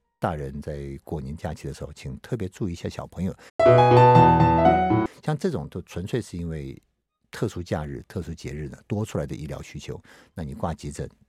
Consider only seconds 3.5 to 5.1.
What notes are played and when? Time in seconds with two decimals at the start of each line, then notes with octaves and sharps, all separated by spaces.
3.59 E5
3.66 B2
3.78 G#5
3.91 B2
3.97 A5
4.15 E2 A5
4.40 E2 A5
4.58 E5
4.65 F#3 F#5
4.90 A2